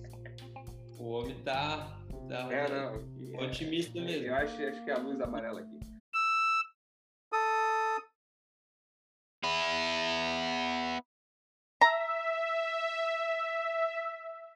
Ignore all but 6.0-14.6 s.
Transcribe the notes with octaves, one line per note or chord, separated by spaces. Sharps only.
E6
A4 D#6
B3 E4
E5 A#5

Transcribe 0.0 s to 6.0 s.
o homem tá, tá É, não. otimista mesmo. Eu acho, acho que é a luz amarela aqui.